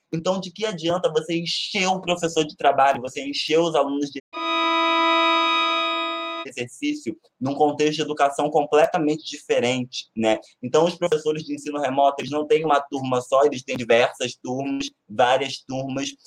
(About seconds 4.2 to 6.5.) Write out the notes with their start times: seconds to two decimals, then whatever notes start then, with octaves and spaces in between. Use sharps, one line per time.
4.37 E4 D#6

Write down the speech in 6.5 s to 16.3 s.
exercício num contexto de educação completamente diferente, né? Então, os professores de ensino remoto, eles não têm uma turma só, eles têm diversas turmas, várias turmas,